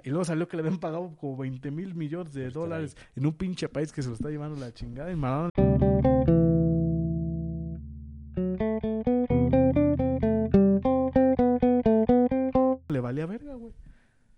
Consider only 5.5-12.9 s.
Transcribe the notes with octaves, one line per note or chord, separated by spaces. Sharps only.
D2 C3 G3
G3
C4
E3
F#3
A3
A3
B3
E2 C3 B3
C4
D4
C4
A3
G3
C4
C4
B3
B3
A3
B3
C4
C4